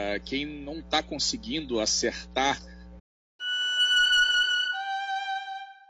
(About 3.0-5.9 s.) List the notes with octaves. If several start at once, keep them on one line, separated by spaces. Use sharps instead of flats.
F#6
G5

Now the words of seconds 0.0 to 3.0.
quem não está conseguindo acertar